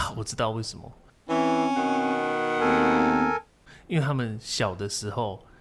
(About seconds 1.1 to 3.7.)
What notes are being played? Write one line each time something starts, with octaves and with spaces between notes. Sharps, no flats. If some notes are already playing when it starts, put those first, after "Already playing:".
E3 C4 C#4
B2 D#3 F#5
D#2 B3 C4 A4 A#4 G#5